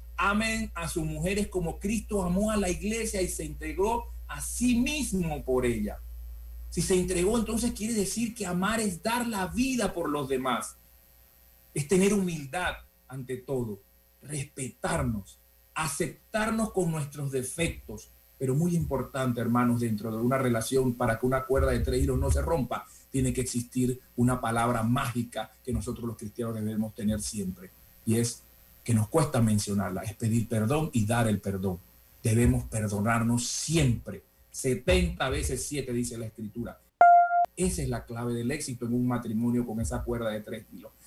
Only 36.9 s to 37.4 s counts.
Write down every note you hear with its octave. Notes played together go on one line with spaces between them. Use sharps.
F5